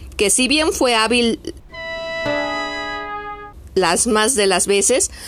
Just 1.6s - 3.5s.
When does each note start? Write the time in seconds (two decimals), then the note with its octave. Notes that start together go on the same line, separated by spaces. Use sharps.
1.74 E5 B5
2.26 D4 G#4